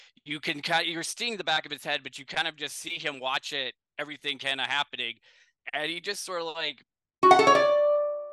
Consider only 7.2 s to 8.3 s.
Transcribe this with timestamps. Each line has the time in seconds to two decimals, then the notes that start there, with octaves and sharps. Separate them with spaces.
7.23 F#4
7.31 F#5
7.39 A4
7.47 C#5
7.55 D5